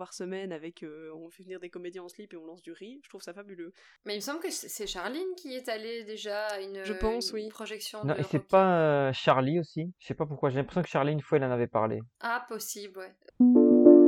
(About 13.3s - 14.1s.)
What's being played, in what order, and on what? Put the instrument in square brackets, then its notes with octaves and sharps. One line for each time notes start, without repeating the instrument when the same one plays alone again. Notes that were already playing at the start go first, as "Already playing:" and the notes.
[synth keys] B3
D4 F4 A4 D5
B3
D4 F4 A4 D5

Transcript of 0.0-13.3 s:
par semaine, avec, euh, on fait venir des comédiens en slip et on lance du riz, je trouve ça fabuleux. Mais il me semble que c'est Charline qui est allée déjà à une, Je pense, une oui. projection Non, de et c'est pas Charlie aussi. Je sais pas pourquoi. J'ai l'impression que Charlie, une fois, il en avait parlé. Ah, possible, ouais.